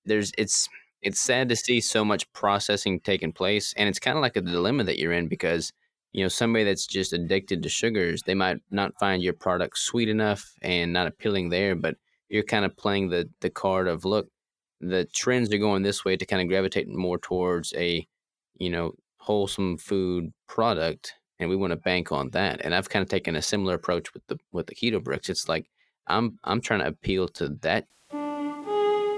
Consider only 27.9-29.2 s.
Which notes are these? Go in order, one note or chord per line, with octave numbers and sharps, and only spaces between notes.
D4
G#4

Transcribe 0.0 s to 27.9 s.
there's it's it's sad to see so much processing taking place. And it's kind of like a dilemma that you're in because, you know, somebody that's just addicted to sugars, they might not find your product sweet enough and not appealing there, but you're kind of playing the the card of look, the trends are going this way to kind of gravitate more towards a you know wholesome food product and we want to bank on that and i've kind of taken a similar approach with the with the keto bricks. It's like i'm i'm trying to appeal to that